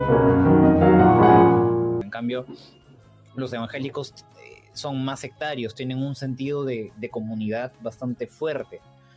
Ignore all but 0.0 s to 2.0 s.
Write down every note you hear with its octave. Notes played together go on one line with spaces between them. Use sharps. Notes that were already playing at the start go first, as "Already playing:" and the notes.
Already playing: C#2 B4
B2 A#3 C#4
F#2
D#3 F#3
F2 D#5
D#3 F#3 F5
A#2 F#5
C#6
F3 G#3 C#4 F#5 B5
G#5
A#2